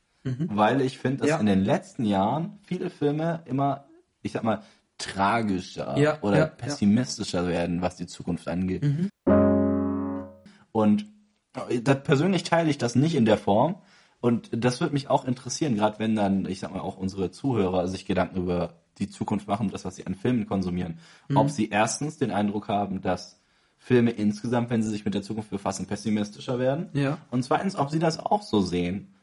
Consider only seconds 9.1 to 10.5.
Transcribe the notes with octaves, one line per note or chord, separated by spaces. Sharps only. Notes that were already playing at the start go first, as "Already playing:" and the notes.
F#2 G#3 D#5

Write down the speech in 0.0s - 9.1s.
Weil ich finde, dass Ja. in den letzten Jahren viele Filme immer, ich sag mal, tragischer Ja, oder ja, pessimistischer werden, was die Zukunft angeht.